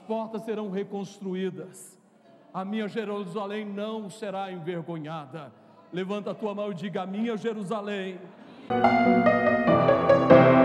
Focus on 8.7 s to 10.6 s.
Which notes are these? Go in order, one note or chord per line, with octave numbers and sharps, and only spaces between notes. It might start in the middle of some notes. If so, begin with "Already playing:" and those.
Already playing: A#2 F#3 B3 F#5
F5
A#2 F#3 B3
D#5
D#5
F2 C3 E3 D5
C#5
C#5
F2 C3 E3 C5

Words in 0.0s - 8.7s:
portas serão reconstruídas, a minha Jerusalém não será envergonhada. Levanta a tua mão e diga: A minha Jerusalém